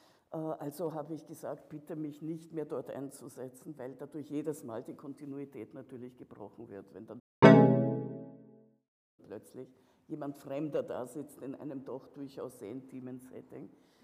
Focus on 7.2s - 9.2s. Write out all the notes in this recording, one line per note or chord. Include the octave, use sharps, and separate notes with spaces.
C3 E3 G#3 A3 C#4